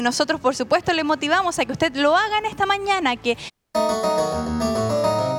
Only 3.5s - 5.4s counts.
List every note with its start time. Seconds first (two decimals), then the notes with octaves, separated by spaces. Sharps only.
3.75 A3 D#4
3.89 A3 F#4
4.03 F#3 D#4
4.18 D#3 F#4
4.32 D#2
4.47 D#2
4.60 A3 G4
4.75 A2 F#4
4.89 A2 D4
5.04 F#3 D#4
5.19 C3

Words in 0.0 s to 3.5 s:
Y nosotros, por supuesto, le motivamos a que usted lo haga en esta mañana, que